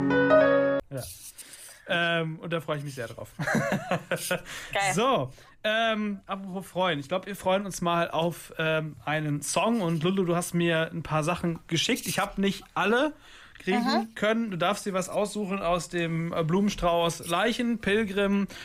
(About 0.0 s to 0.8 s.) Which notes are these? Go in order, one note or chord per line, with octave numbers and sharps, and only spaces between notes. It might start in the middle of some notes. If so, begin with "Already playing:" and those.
Already playing: C#3 F#3
B4
D#5
C#5